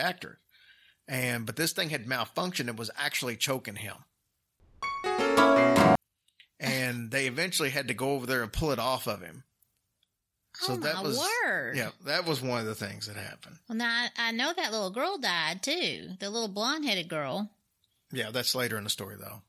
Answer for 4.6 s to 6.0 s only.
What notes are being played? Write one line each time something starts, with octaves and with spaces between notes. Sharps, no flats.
C#6 C#7
F#4 G#4
A#3 C#4 A4
C#4 E4 A#4 D6
B2 C7
F#2 A#2 D#3 E3 G#3